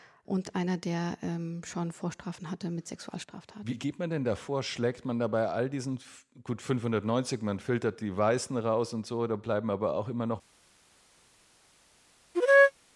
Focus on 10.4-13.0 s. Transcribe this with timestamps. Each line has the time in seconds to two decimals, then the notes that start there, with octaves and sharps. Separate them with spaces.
12.35 F4
12.41 B4
12.47 C#5